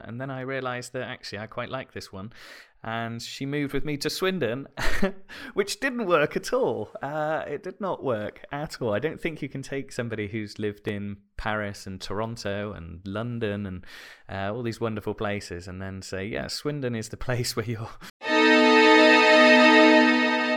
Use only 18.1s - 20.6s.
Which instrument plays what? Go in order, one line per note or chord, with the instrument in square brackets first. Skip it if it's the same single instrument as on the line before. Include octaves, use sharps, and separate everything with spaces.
[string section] B3 D#4 A4 D#5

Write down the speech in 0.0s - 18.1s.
And then I realized that actually I quite like this one and she moved with me to Swindon, which didn't work at all. Uh, it did not work at all. I don't think you can take somebody who's lived in Paris and Toronto and London and uh, all these wonderful places and then say, yeah, Swindon is the place where you're